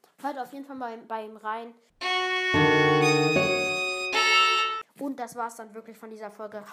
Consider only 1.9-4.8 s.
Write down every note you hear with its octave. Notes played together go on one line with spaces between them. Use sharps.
F#4
D3 D#3
D#6
F#4 C#5
A4 A#5